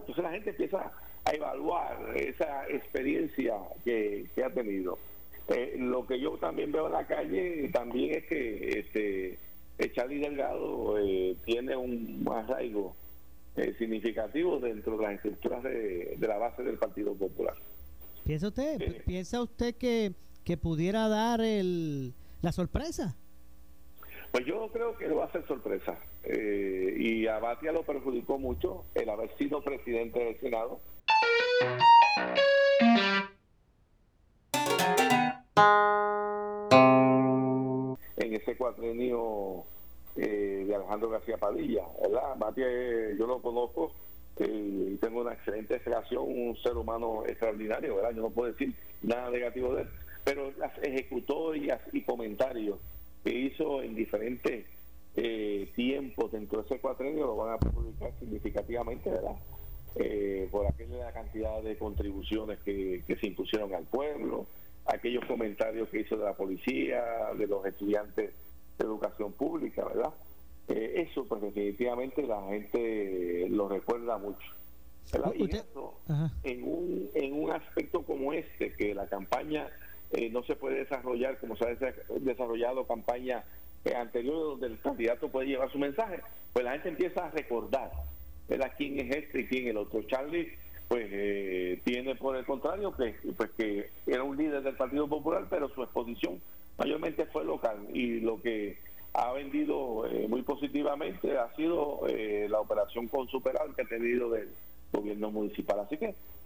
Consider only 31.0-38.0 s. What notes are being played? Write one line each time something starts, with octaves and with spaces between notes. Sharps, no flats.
A5
A#4
B4
B2
A#5
G#5
B1
C#5
A#3
G3
D4
F#3 A#4
F3 F#3 G#4
A3 C4 G4 A#4
D#3 B3 F#5
G#3
C3